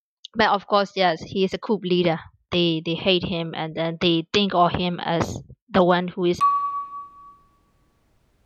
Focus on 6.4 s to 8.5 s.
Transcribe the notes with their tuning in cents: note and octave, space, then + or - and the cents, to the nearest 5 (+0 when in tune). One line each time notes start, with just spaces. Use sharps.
C#6 +40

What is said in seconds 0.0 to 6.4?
but of course, yes, he is a coup leader. They they hate him and then they think of him as the one who is